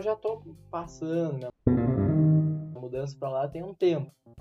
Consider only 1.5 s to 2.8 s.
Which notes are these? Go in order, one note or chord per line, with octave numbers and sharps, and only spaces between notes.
B2
A#2
C3
G2
D#3